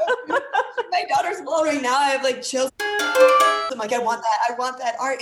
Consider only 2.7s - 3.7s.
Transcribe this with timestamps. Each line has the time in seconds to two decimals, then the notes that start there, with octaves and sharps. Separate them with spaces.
2.80 G#4
2.99 D4 F5
3.15 C5
3.20 D4
3.28 D5
3.40 G#4 E5